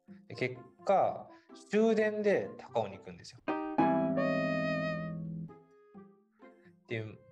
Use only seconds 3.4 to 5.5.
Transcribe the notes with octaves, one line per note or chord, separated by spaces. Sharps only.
D#4 G4
E2 G#2 G3 C4 E4 E5 G#5
C#5 D#5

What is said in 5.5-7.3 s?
っていう、